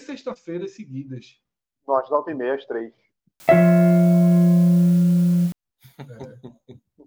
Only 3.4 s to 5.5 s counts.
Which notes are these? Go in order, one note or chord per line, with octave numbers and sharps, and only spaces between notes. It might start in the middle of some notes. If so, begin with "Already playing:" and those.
F3 F4 C#5 E5